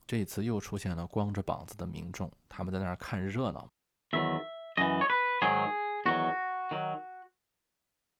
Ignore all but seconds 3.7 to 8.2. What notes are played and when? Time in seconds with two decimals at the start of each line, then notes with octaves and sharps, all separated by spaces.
4.13 E2 D#3 F#3 E5
4.77 F#2 E3 D#5
5.01 C#5
5.10 B4
5.42 G#2 D#3 F#3 G#4
6.06 E2 D#3 F#3 F#4
6.71 D#3 F#3